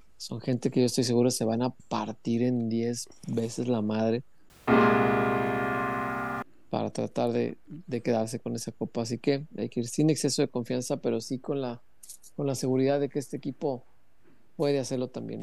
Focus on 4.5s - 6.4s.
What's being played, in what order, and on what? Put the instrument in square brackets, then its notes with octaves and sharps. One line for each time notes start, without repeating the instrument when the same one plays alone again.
[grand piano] C2 A#2 G#3